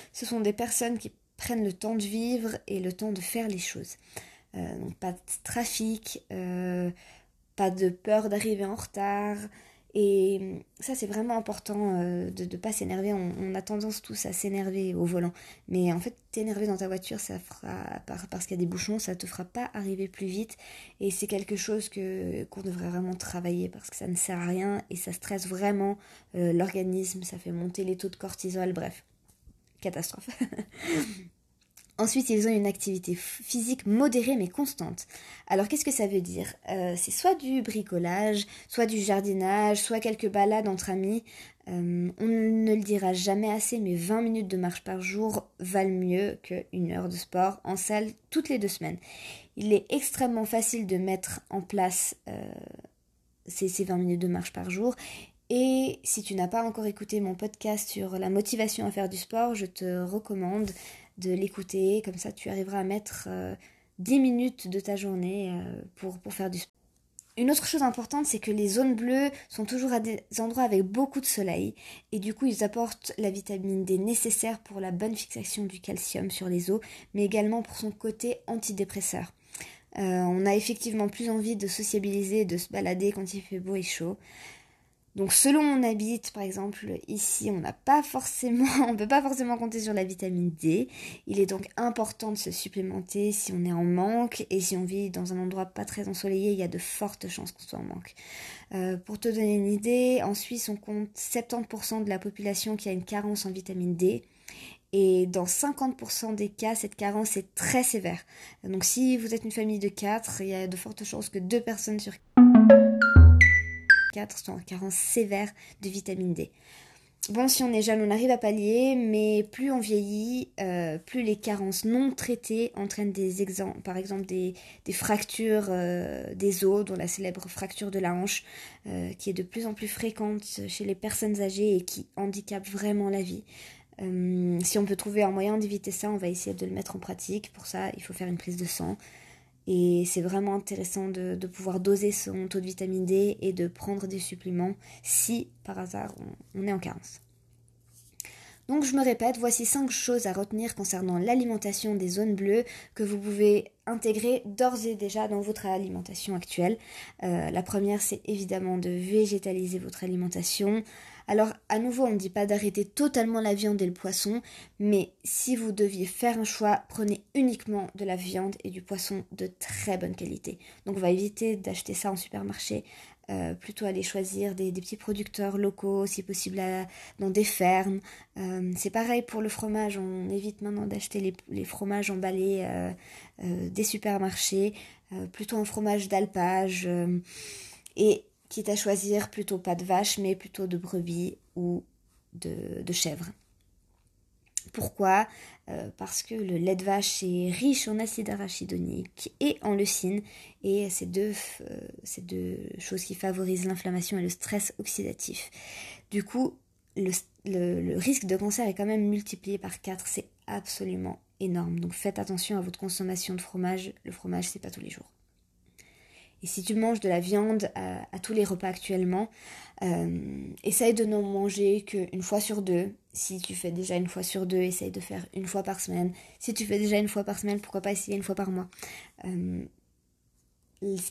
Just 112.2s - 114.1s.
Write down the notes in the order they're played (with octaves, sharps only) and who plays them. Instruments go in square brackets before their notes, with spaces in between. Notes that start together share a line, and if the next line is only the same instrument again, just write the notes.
[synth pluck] B3
A3
C#5
F6
E2
B6
G6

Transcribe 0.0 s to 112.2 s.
Ce sont des personnes qui prennent le temps de vivre et le temps de faire les choses. Euh, donc pas de trafic, euh, pas de peur d'arriver en retard, et ça, c'est vraiment important euh, de ne pas s'énerver. On, a tendance tous à s'énerver au volant. Mais en fait, t'énerver dans ta voiture, ça fera, parce qu'il y a des bouchons, ça te fera pas arriver plus vite. Et c'est quelque chose qu'on devrait vraiment travailler parce que ça ne sert à rien et ça stresse vraiment euh, l'organisme. Ça fait monter les taux de cortisol. Bref, catastrophe. Ensuite, ils ont une activité physique modérée mais constante. Alors, qu'est-ce que ça veut dire? Euh, C'est soit du bricolage, soit du jardinage, soit quelques balades entre amis. Euh, on ne le dira jamais assez, mais 20 minutes de marche par jour valent mieux qu'une heure de sport en salle toutes les deux semaines. Il est extrêmement facile de mettre en place euh, ces, ces 20 minutes de marche par jour et si tu n'as pas encore écouté mon podcast sur la motivation à faire du sport, je te recommande de l'écouter. Comme ça, tu arriveras à mettre 10 euh, minutes de ta journée euh, pour, pour faire du sport. Une autre chose importante, c'est que les zones bleues sont toujours à des endroits avec beaucoup de soleil et du coup ils apportent la vitamine D nécessaire pour la bonne fixation du calcium sur les os, mais également pour son côté antidépresseur. on a effectivement plus envie de sociabiliser, de se balader quand il fait beau et chaud. Donc selon où on habite, par exemple, ici, on n'a pas forcément, on peut pas forcément compter sur la vitamine D. Il est donc important de se supplémenter si on est en manque et si on vit dans un endroit pas très ensoleillé, il y a de fortes chances qu'on soit en manque. Euh, pour te donner une idée, en Suisse, on compte 70% de la population qui a une carence en vitamine D. Et dans 50% des cas, cette carence est très sévère. Donc si vous êtes une famille de 4, il y a de fortes chances que 2 personnes sur